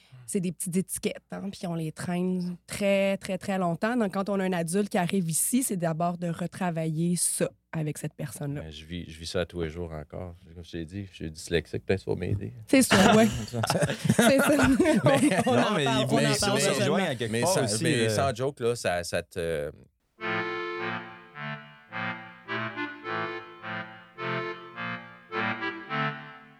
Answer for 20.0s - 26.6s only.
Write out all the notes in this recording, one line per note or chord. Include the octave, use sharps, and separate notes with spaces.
A2 F3 A3 F4 A4
A2 F3 A#3
D3 A3
A2 F3 A#3
A#2 A3 E4 G4
D4 F4
A2 E3 A3 F4 A4
A2 F3 A3
C3 F3 A3 F4 A4
A#2 F3 A#3
A2 G3 A#3 F4 A4
E4 G4
D3 A3 C4